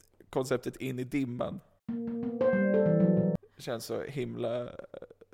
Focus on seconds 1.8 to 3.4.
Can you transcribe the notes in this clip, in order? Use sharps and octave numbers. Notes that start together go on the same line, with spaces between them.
A#3
A#3
B3
C5
G3
A4
E3
F#3
B2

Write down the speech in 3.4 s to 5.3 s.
känns så himla eh,